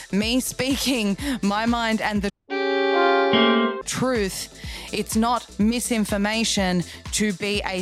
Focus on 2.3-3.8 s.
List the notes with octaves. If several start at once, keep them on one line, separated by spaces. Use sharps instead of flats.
C#4 G4 G#4
F4
A3 A#3 C5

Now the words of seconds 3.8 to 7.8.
truth. It's not misinformation to be a